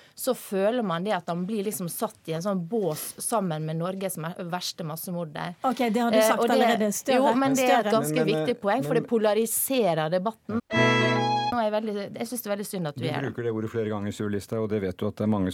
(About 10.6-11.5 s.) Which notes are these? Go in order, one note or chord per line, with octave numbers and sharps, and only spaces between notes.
B2 A3 E4 E5
G#5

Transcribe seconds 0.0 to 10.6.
så føler man det at han blir liksom satt i en sånn bås sammen med Norges verste massemorder. Ok, Det har du eh, sagt det, allerede. Større. Jo, men det er et ganske men, men, viktig poeng, men, for det polariserer debatten.